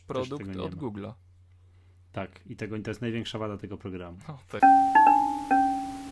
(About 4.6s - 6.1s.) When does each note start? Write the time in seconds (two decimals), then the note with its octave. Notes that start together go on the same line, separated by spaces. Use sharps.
4.63 C#4
4.95 D#4
5.07 D4
5.51 C#4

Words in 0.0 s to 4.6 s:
produkt od Google'a. Tak, i tego, to jest największa wada tego programu. O, to